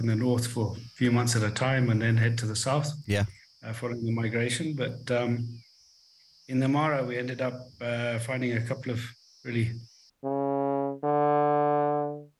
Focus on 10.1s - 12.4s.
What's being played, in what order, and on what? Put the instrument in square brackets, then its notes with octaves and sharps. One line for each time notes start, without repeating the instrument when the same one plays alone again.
[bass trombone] C#3
D3